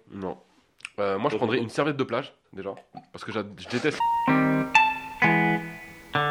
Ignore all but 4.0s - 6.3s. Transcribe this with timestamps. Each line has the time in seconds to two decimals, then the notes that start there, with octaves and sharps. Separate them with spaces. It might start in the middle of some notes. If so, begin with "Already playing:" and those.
Already playing: A#5
4.28 D#3 G3 C4
4.75 A5
5.22 E3 G#3 B3
6.15 D3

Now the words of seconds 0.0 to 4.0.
Non. Euh, moi, je prendrais une serviette de plage, déjà. Parce que j'a- je déteste.